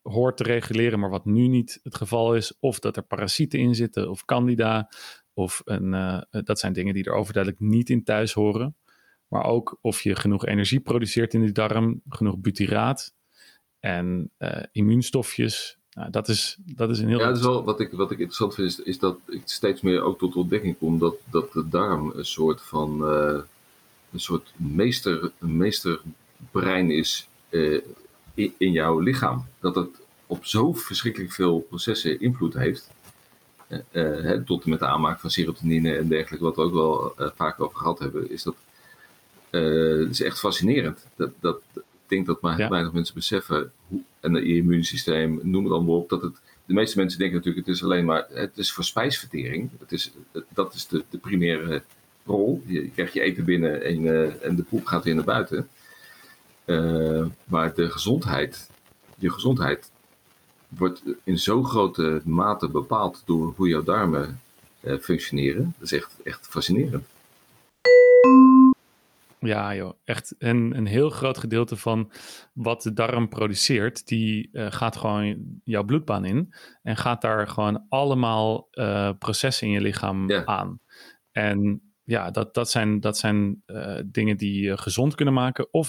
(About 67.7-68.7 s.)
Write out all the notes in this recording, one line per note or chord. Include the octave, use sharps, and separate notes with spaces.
B4
C4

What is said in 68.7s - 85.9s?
Ja, joh. Echt een, een heel groot gedeelte van wat de darm produceert, die uh, gaat gewoon jouw bloedbaan in en gaat daar gewoon allemaal processen in je lichaam ja. aan. En ja, dat, dat zijn, dat zijn uh, dingen die je gezond kunnen maken of